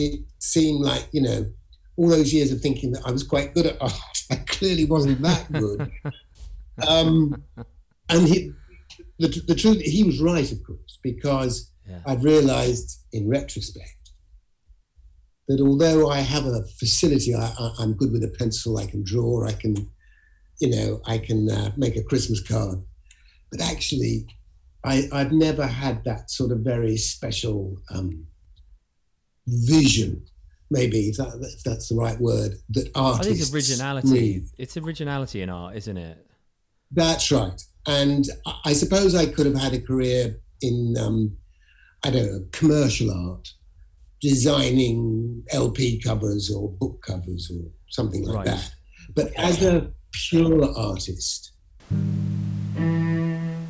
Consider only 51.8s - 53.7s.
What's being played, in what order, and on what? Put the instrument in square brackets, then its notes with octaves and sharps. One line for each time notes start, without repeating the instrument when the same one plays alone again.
[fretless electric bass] G#2 D#3 G3
[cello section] E3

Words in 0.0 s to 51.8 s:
it seem like, you know, all those years of thinking that I was quite good at art, I clearly wasn't that good. um, and he, the, the truth, he was right, of course, because yeah. I've realized in retrospect that although I have a facility, I, am good with a pencil, I can draw, I can, you know, I can uh, make a Christmas card. But actually, I, have never had that sort of very special um, vision, maybe if, that, if, that's the right word, that artists. I think originality. Need. It's originality in art, isn't it? That's right. And I suppose I could have had a career in, um, I don't know, commercial art designing LP covers or book covers or something like right. that. But as a pure artist,